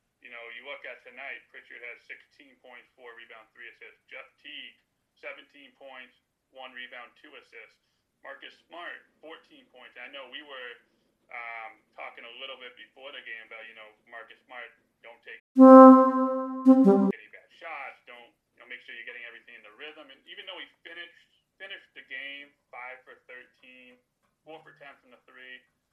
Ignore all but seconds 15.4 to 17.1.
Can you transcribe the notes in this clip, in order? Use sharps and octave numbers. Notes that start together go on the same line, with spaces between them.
C4
C4
G3